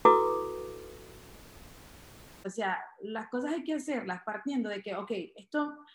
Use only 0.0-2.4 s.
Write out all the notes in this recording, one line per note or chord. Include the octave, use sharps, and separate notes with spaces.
E4 F#4 A4 B4 D6 D#6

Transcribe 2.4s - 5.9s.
o sea, las cosas hay que hacerlas partiendo de que, ok, esto